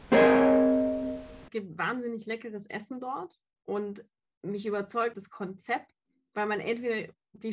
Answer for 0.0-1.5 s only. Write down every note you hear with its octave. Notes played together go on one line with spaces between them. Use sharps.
C4 G#4 A#4 C#5 D#5